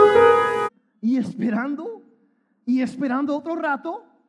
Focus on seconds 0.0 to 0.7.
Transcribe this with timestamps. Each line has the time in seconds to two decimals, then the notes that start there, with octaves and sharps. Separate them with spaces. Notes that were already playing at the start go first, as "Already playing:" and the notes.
Already playing: G#4 B4
0.15 A#4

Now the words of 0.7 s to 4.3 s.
y esperando, y esperando otro rato.